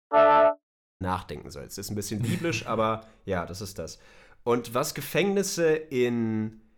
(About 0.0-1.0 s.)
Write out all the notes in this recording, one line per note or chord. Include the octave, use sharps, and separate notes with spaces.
D4 A4 E5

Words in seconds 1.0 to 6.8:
nachdenken sollst. Ist ein bisschen biblisch, aber ja, das ist das. Und was Gefängnisse in